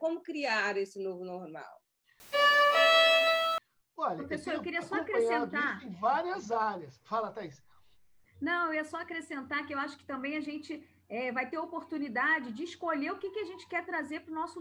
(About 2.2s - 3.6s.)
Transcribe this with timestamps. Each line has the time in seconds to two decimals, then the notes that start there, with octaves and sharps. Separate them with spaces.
2.34 D5
2.73 E5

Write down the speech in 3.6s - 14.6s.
Olha, Professor, eu, eu queria só acrescentar. Em várias áreas. Fala, Thais. Não, eu ia só acrescentar que eu acho que também a gente é, vai ter oportunidade de escolher o que, que a gente quer trazer para o nosso